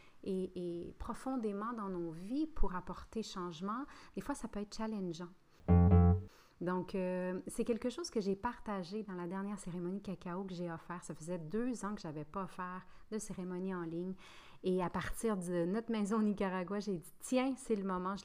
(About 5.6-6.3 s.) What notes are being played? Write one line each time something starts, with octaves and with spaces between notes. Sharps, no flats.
F2
F2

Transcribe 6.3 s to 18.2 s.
Donc, euh, c'est quelque chose que j'ai partagé dans la dernière cérémonie cacao que j'ai offert. Ça faisait deux ans que je n'avais pas offert de cérémonie en ligne. Et à partir de notre maison au Nicaragua, j'ai dit, tiens, c'est le moment, je